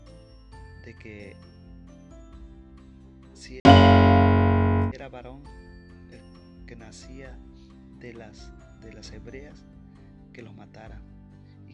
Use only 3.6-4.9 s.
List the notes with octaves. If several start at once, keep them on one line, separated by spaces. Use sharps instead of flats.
F#1 F5 F#7